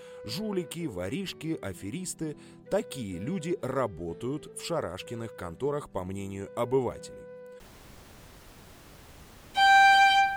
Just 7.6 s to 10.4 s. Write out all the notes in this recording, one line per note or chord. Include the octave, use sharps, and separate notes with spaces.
G5